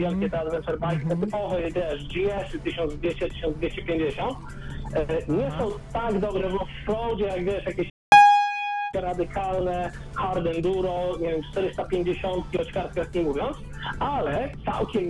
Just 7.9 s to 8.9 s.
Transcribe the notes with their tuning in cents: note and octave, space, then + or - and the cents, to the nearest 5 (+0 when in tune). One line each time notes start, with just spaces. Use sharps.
G#5 -25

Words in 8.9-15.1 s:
radykalne hard enduro, nie wiem, 450 o ćwiartkach nie mówiąc, ale całkiem